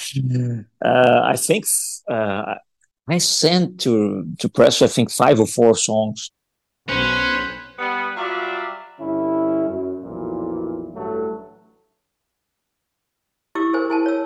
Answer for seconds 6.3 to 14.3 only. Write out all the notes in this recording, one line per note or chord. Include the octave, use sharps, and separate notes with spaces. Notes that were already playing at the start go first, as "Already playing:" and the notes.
B1 C#4 B4 C5
G3 B3
F#3 G3 F4 D5 E5
G2 D3 C#4 E4
F#2
B1 F2 A#2 E3
A1 G2 F#3 A3 A4
E4 G4 D6 E6
G#4 A#4 C5 G#5
E4 G#5 A5
C#5 E6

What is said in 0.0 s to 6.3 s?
Uh, I think uh, I sent to to press. I think five or four songs.